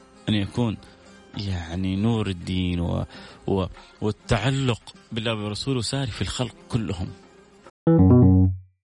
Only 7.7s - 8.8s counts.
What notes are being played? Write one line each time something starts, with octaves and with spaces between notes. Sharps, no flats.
E3
F#2
B2
F#2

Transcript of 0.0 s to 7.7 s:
أن يكون يعني نور الدين و و والتعلق بالله ورسوله ساري في الخلق كلهم.